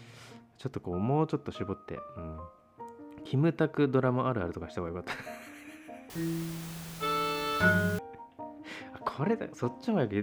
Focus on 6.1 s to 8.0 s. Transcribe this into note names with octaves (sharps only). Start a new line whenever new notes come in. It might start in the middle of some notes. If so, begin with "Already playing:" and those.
E3
D4 A4
G2 F3 F#3 G#3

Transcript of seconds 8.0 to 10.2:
た。これだそっちもい